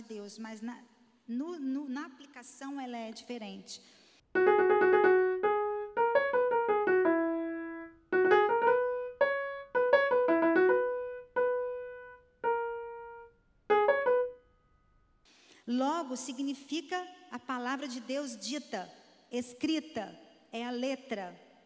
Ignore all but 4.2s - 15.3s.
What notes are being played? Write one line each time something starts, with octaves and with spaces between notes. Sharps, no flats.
F#4
G#4
F#4
G#4
F#4
G#4
F#4
G#4
A#4
C#5
B4
A#4
G#4
F#4
E4
F#4
F#4
G#4
A#4
A#4
B4
C#5
B4
C#5
B4
E4
E4
F#4
B4
B4
A#4
G#4
C#5
B4